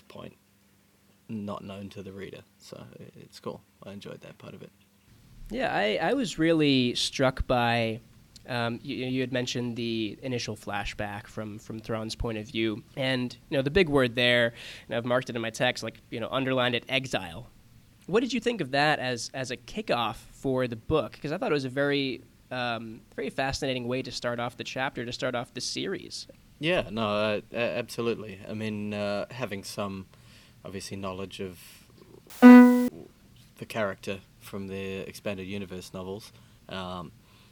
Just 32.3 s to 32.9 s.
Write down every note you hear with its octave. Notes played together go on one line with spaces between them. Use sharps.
B3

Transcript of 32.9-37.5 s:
the character from the expanded universe novels. Um,